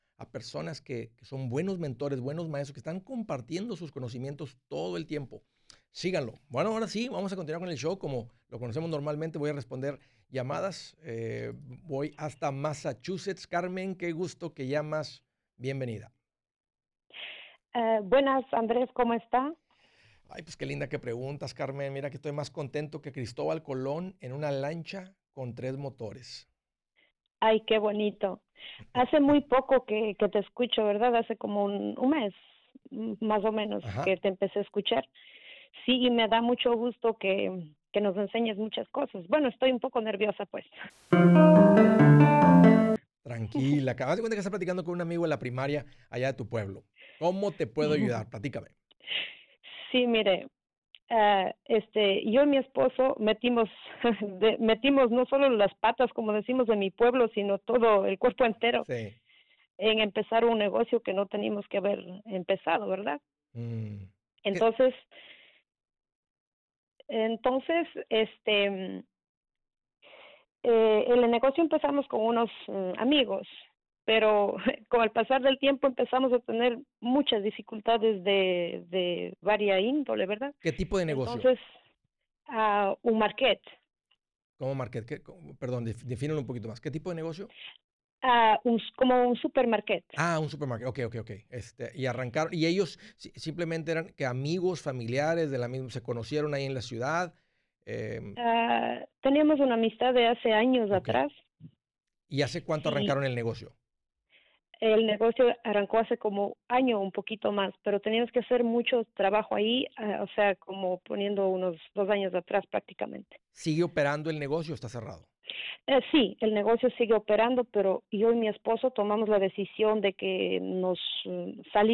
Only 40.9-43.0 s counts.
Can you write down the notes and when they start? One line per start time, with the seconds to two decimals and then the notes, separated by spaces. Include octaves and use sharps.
41.13 F3
41.35 D#4
41.56 G2
41.77 A3
41.99 D3
42.20 D4
42.42 F2
42.64 A3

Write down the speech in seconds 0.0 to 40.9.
a personas que, son buenos mentores, buenos maestros, que están compartiendo sus conocimientos todo el tiempo. síganlo. Bueno, ahora sí, vamos a continuar con el show como lo conocemos normalmente. Voy a responder llamadas. Eh, voy hasta Massachusetts. Carmen, qué gusto que llamas. Bienvenida. Eh, buenas, Andrés, ¿cómo está? Ay, pues qué linda que preguntas, Carmen. Mira que estoy más contento que Cristóbal Colón en una lancha con tres motores. Ay, qué bonito. Hace muy poco que, te escucho, ¿verdad? Hace como un, mes, más o menos, que te empecé a escuchar. Sí, y me da mucho gusto que, nos enseñes muchas cosas. Bueno, estoy un poco nerviosa, pues.